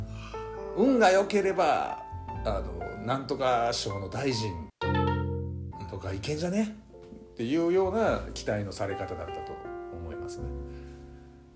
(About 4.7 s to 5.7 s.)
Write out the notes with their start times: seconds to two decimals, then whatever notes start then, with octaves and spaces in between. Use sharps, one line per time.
4.81 F2 C3 G3 D4 A#4
4.95 A4
5.07 A#4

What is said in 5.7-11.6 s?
とかいけんじゃね？っていうような期待のされ方だったと思いますね。